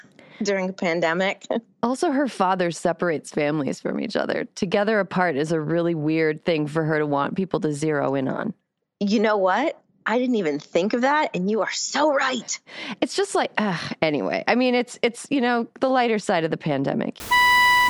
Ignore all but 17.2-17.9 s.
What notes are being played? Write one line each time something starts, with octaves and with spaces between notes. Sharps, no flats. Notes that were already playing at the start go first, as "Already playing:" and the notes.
B5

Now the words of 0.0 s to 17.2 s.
during a pandemic. Also, her father separates families from each other. Together apart is a really weird thing for her to want people to zero in on. You know what? I didn't even think of that, and you are so right. It's just like, ugh, anyway. I mean, it's it's you know the lighter side of the pandemic.